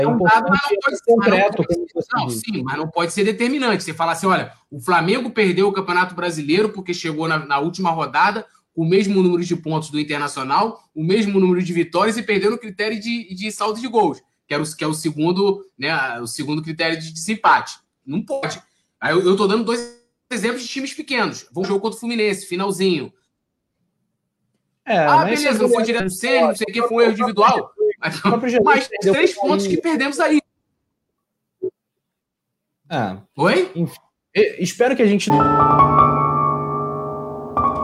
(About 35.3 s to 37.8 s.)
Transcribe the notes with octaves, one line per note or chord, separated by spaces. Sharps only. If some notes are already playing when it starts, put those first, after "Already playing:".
Already playing: D3 G#3 C#4 A5
E6
D6
D6
C#6
D6
D6
C#6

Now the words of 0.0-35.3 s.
é um dado, mas não pode ser concreto. Não, não sim, mas não pode ser determinante. Você falar assim, olha, o Flamengo perdeu o Campeonato Brasileiro porque chegou na, na última rodada o mesmo número de pontos do Internacional, o mesmo número de vitórias e perdeu no critério de, de saldo de gols, que, era o, que é o segundo, né, o segundo critério de desempate. Não pode. Aí eu, estou dando dois exemplos de times pequenos. Vamos jogo contra o Fluminense, finalzinho. É, ah, beleza, não foi direto no Senna, não sei o que, foi um erro individual. Mas três pontos que perdemos aí. Ah, Oi? Enfim. Espero que a gente